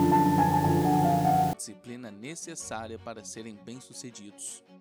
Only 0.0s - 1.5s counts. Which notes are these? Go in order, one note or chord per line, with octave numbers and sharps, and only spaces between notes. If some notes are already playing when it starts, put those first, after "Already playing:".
Already playing: F#2 D3 F3 A5
A5
G#5
F#2 D3 F3 G#5
F#5
F5
F#5